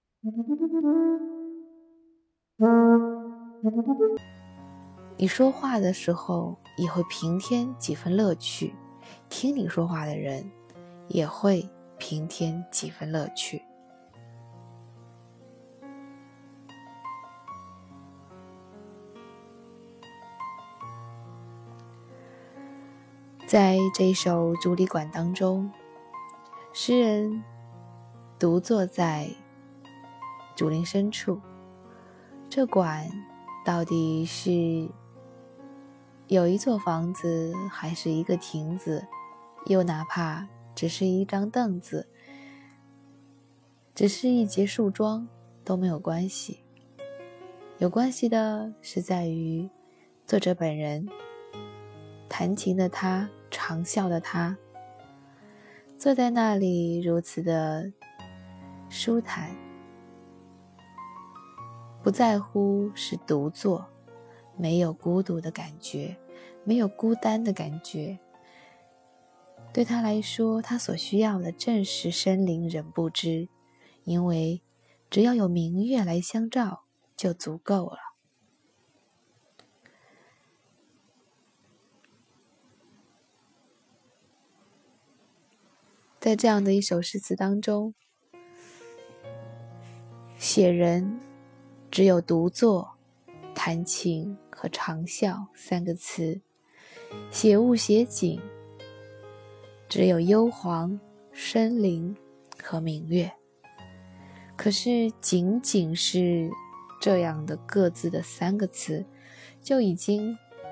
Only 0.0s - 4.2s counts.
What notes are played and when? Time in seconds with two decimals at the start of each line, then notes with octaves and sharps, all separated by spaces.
0.24 A3
0.36 A#3
0.48 D4
0.60 E4
0.71 E4
0.82 D4
0.92 E4
2.60 A3
2.66 A#3
3.63 A3
3.75 A#3
3.87 C#4
3.99 A4